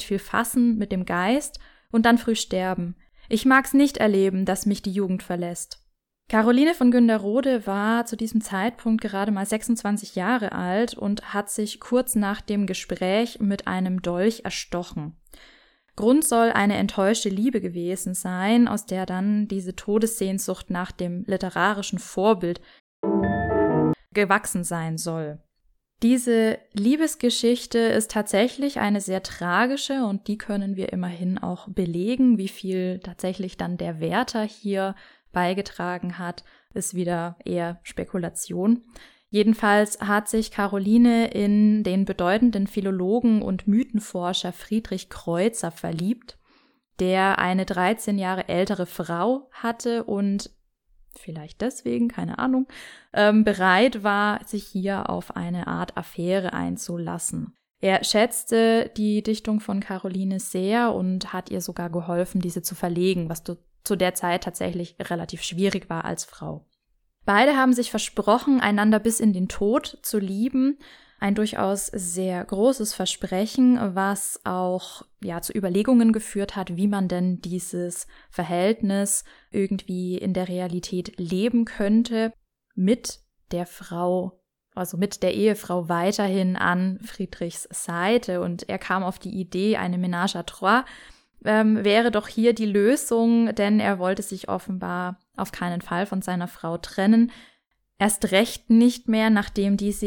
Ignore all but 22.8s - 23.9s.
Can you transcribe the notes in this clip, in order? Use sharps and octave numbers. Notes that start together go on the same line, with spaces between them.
G3 G#3 E4 A4
D#2 G#2 F5 A6
D#4 F#4 G#4 A4 E5
D#3 B3 D#4 A#4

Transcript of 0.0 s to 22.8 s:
viel fassen mit dem Geist und dann früh sterben. Ich mag's nicht erleben, dass mich die Jugend verlässt. Caroline von Günderrode war zu diesem Zeitpunkt gerade mal 26 Jahre alt und hat sich kurz nach dem Gespräch mit einem Dolch erstochen. Grund soll eine enttäuschte Liebe gewesen sein, aus der dann diese Todessehnsucht nach dem literarischen Vorbild